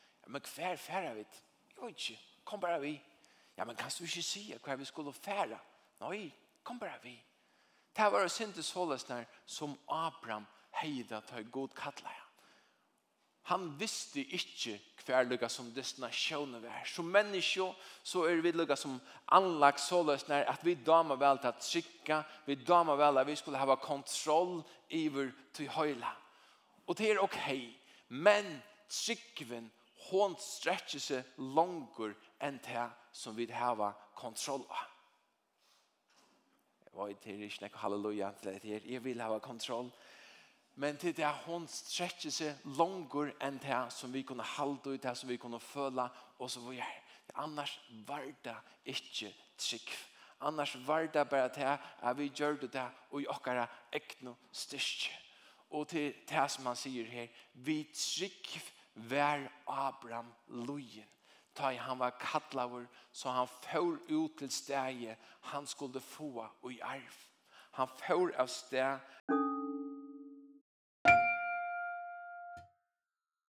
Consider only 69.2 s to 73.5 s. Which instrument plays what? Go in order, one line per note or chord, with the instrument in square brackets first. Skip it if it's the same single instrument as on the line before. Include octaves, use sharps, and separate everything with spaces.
[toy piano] C#4 D4 A4 D#6
[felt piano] F5 D7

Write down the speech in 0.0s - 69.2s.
Men hver fære vi? Jeg var ikke. Kom bare vi. Ja, men kan du ikke si hva vi skulle fære? Nei, kom bare vi. Det var syntes hålles der som Abraham heida ta god kattleia. Han visste ikke hver lukka som destinasjonen var. Som menneske så er vi lukka som anlagt såløs nær at vi damer vel til å trykka, vi damer vel at vi skulle hava kontroll over til høyla. Og det er ok, men trykven, hon strekker seg langer enn til som vi har kontroll av. Jeg vet i ikke halleluja til det her. Jeg vil ha kontroll. Men til det hun strekker seg langer enn det som vi kunne halde ut, det som vi kunne føle, og så var jeg. Annars var det ikke trygg. Annars var det bare det at vi gjør det det, og i åkere ekne styrke. Og til det som han sier her, vi trygg vær Abraham lojen ta i han var kattlaver så han får ut til steget han skulle få og i arv. Han får av steg